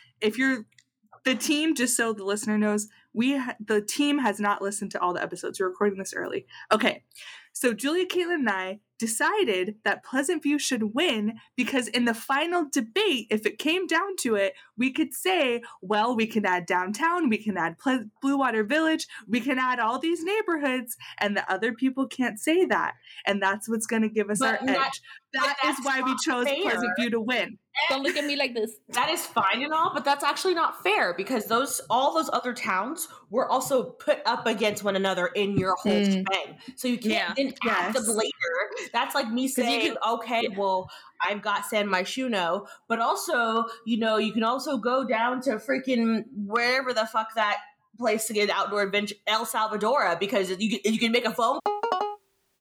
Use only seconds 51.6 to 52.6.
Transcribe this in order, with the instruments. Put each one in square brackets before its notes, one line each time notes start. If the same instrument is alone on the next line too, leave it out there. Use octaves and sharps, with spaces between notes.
[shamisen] G#4
A#4
F#4
G#4